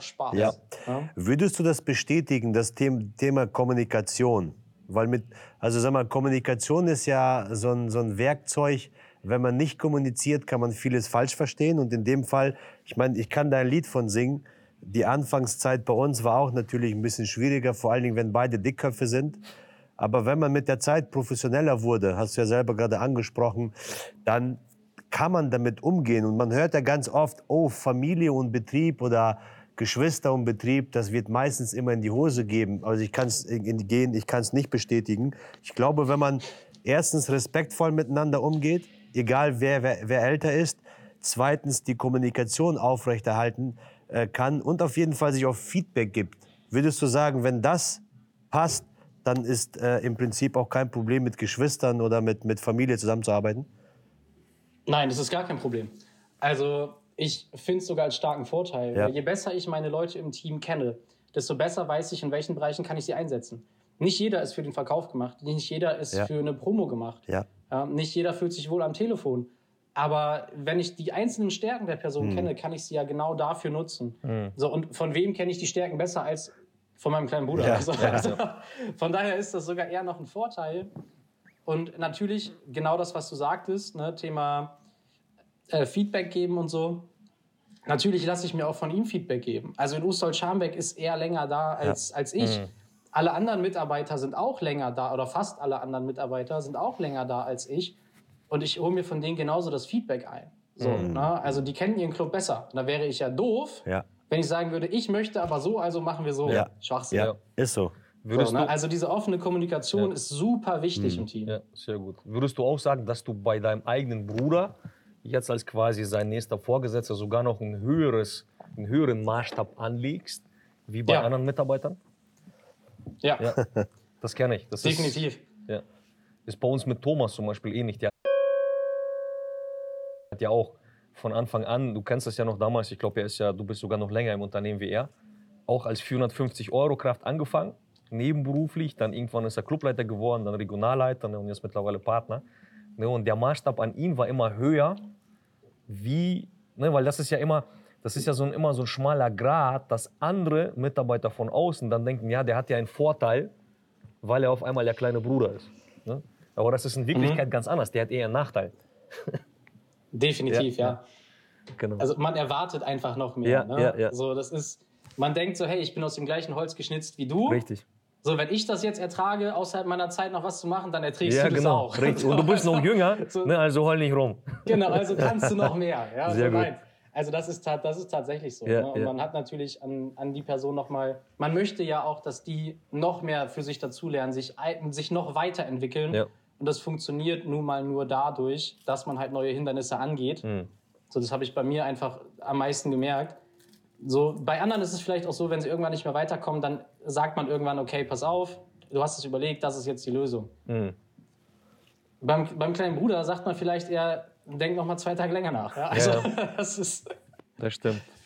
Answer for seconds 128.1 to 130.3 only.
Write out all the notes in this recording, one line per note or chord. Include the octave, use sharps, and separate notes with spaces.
C5 C#5